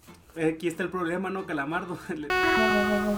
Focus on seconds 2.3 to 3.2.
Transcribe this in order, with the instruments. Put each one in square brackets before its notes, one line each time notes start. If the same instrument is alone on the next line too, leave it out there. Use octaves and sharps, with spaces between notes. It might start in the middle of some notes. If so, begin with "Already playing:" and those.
Already playing: [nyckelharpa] F#4
[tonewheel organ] E4
A3
G#3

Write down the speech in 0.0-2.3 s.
aquí está el problema, ¿no, Calamardo?